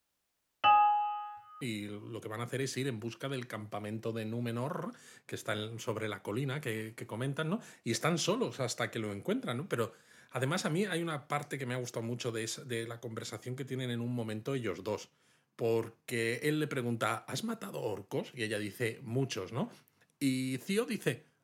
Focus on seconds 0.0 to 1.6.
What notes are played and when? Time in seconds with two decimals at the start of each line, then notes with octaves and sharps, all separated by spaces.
0.64 G#5 D#6 E7 F#7